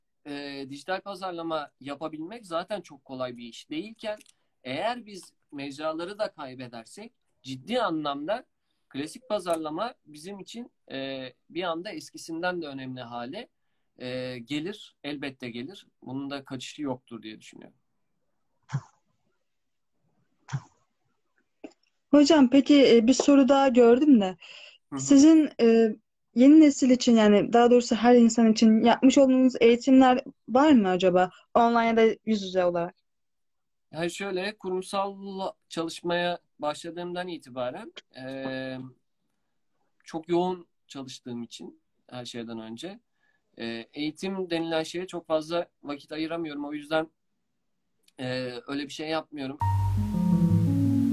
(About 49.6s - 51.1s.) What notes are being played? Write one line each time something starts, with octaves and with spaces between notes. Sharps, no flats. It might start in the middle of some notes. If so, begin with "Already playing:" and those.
G2 A#5
G#1
G#3
F3
E3
G#2
C#4
A#3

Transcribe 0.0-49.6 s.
e, dijital pazarlama yapabilmek zaten çok kolay bir iş değilken eğer biz mecraları da kaybedersek ciddi anlamda klasik pazarlama bizim için e, bir anda eskisinden de önemli hale e, gelir. Elbette gelir. Bunun da kaçışı yoktur diye düşünüyorum. Hocam peki e, bir soru daha gördüm de sizin e, yeni nesil için yani daha doğrusu her insan için yapmış olduğunuz eğitimler var mı acaba? Online ya da yüz yüze olarak. Yani şöyle kurumsal çalışmaya başladığımdan itibaren e, çok yoğun çalıştığım için her şeyden önce e, eğitim denilen şeye çok fazla vakit ayıramıyorum. O yüzden e, öyle bir şey yapmıyorum.